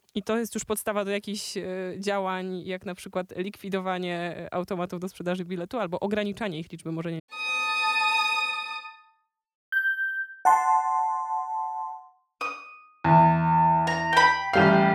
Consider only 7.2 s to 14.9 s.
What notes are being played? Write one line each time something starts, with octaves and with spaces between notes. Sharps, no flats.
A5 D#6
G6
F#5 A5 C6
D#6
E2
A#5
G5 B5
A1 G3 F5 G5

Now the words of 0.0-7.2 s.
I to jest już podstawa do jakichś e, działań, jak na przykład likwidowanie automatów do sprzedaży biletu albo ograniczanie ich liczby, może nie